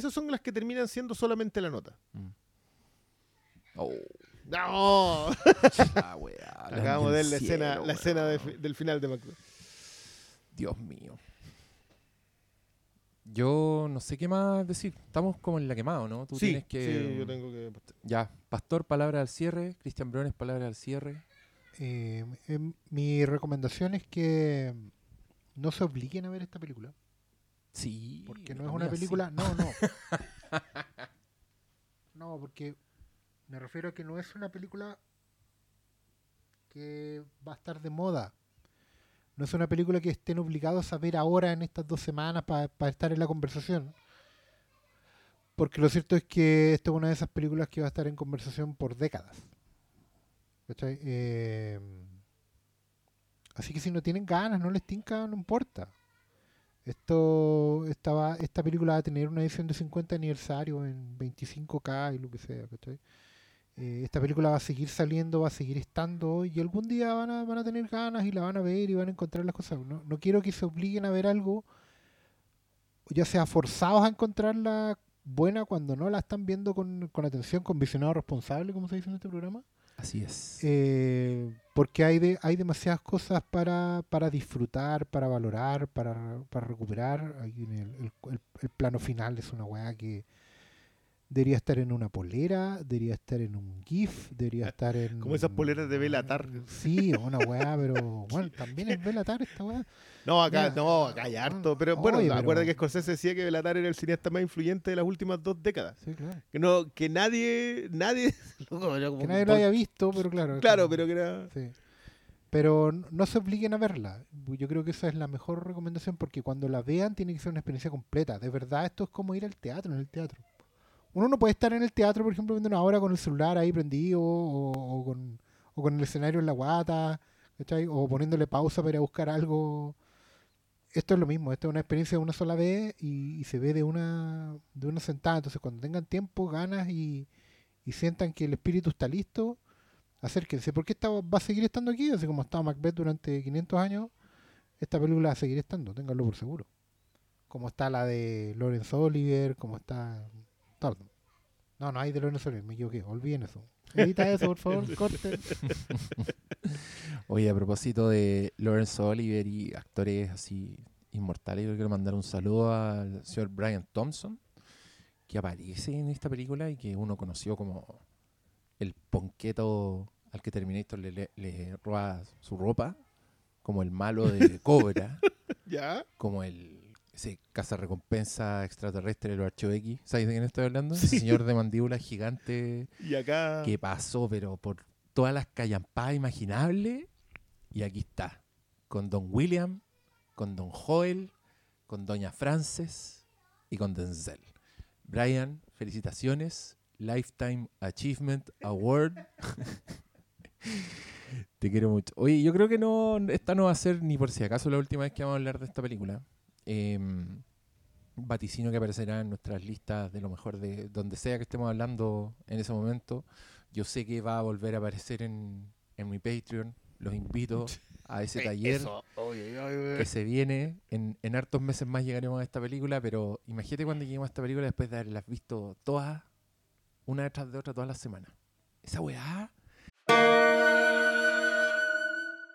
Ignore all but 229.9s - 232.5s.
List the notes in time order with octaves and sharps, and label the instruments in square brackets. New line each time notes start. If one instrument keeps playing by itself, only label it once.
[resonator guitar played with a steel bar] A#3 [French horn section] D#4 E4 D#5 [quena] F#6